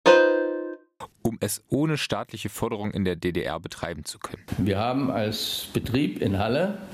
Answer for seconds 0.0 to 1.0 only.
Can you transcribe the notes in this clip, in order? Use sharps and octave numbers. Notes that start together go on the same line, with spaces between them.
D#4 F4 B4 C5